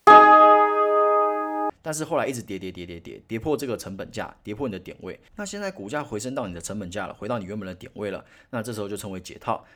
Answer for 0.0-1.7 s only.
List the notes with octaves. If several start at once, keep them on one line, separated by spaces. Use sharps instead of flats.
D#4 G#4